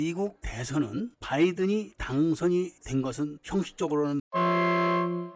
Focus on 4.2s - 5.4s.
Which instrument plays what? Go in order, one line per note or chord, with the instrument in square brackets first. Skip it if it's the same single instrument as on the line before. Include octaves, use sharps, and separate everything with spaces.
[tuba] F3 [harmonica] C#5 E5 C6